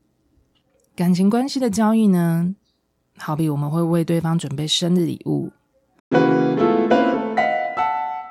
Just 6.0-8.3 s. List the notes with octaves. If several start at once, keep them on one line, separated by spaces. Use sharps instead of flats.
C#3 E3 A#3 F#4 B4
G#3 A3 B3 E4 F4 A4
A#3 C4 C#4 E4 B4 F5
A3 A4
D#5 F5 F#5 B6
F#5 A5 E6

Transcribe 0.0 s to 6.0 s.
感情关系的交易呢，好比我们会为对方准备生日礼物，